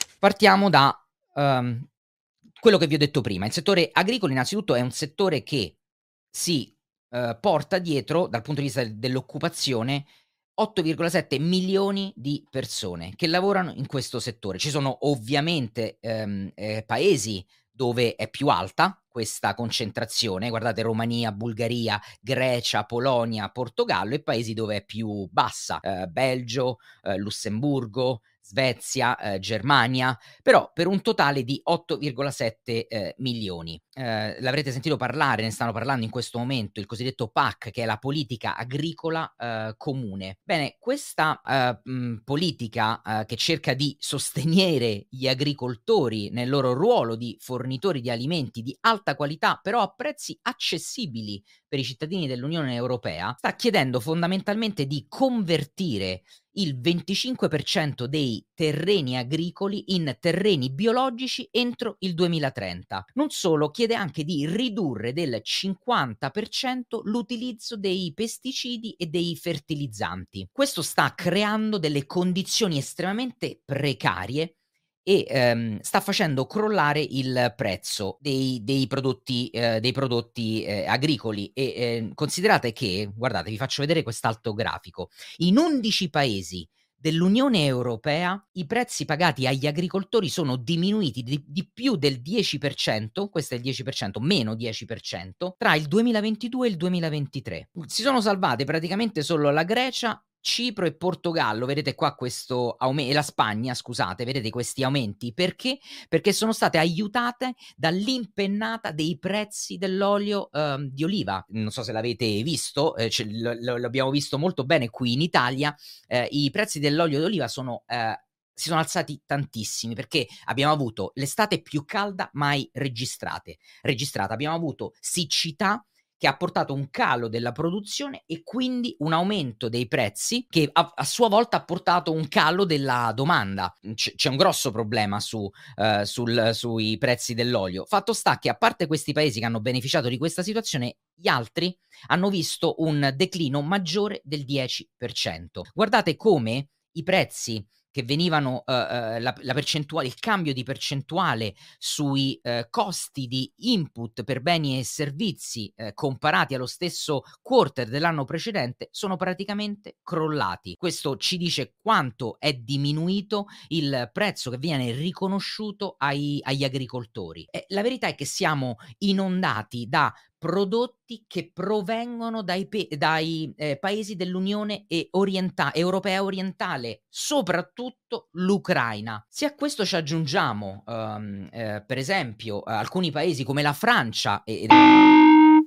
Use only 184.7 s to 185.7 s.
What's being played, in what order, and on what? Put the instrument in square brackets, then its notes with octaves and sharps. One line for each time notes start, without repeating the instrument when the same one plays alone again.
[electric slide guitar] D#4 A5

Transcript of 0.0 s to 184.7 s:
Partiamo da um, quello che vi ho detto prima. Il settore agricolo innanzitutto è un settore che si uh, porta dietro, dal punto di vista dell'occupazione, 8,7 milioni di persone che lavorano in questo settore. Ci sono ovviamente ehm, eh, paesi dove è più alta questa concentrazione, guardate Romania, Bulgaria, Grecia, Polonia, Portogallo e paesi dove è più bassa, eh, Belgio, eh, Lussemburgo, Svezia, eh, Germania, però per un totale di 8,7 eh, milioni. Eh, l'avrete sentito parlare, ne stanno parlando in questo momento, il cosiddetto PAC, che è la politica agricola eh, comune. Bene, questa eh, mh, politica eh, che cerca di sostenere gli agricoltori nel loro ruolo di fornitori di alimenti di alta qualità, però a prezzi accessibili per i cittadini dell'Unione Europea, sta chiedendo fondamentalmente di convertire il 25% dei terreni agricoli in terreni biologici entro il 2030. Non solo, chiede anche di ridurre del 50% l'utilizzo dei pesticidi e dei fertilizzanti. Questo sta creando delle condizioni estremamente precarie e ehm, sta facendo crollare il prezzo dei, dei prodotti, eh, dei prodotti eh, agricoli e eh, considerate che, guardate, vi faccio vedere quest'altro grafico, in 11 paesi dell'Unione Europea i prezzi pagati agli agricoltori sono diminuiti di, di, più del 10%, questo è il 10%, meno 10%, tra il 2022 e il 2023. Si sono salvate praticamente solo la Grecia Cipro e Portogallo, vedete qua questo aumento, e la Spagna, scusate, vedete questi aumenti, perché? Perché sono state aiutate dall'impennata dei prezzi dell'olio eh, di oliva. Non so se l'avete visto, eh, ce, lo, lo, abbiamo visto molto bene qui in Italia, eh, i prezzi dell'olio d'oliva sono eh, si sono alzati tantissimi perché abbiamo avuto l'estate più calda mai registrate, registrata. Abbiamo avuto siccità che ha portato un calo della produzione e quindi un aumento dei prezzi che a, a sua volta ha portato un calo della domanda. C- c'è un grosso problema su, uh, sul, sui prezzi dell'olio. Fatto sta che a parte questi paesi che hanno beneficiato di questa situazione, gli altri hanno visto un declino maggiore del 10%. Guardate come i prezzi che venivano uh, uh, la, la, percentuale, il cambio di percentuale sui uh, costi di input per beni e servizi comparati allo stesso quarter dell'anno precedente sono praticamente crollati. Questo ci dice quanto è diminuito il prezzo che viene riconosciuto ai, agli agricoltori. E la verità è che siamo inondati da prodotti che provengono dai, dai eh, paesi dell'Unione e orienta- Europea orientale, soprattutto l'Ucraina. Se a questo ci aggiungiamo, um, eh, per esempio, alcuni paesi come la Francia, ed